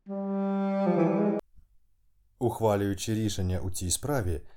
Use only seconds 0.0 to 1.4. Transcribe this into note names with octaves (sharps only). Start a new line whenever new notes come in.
G3
F3
E3
G3
G#3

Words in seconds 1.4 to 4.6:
Ухвалюючи рішення у цій справі,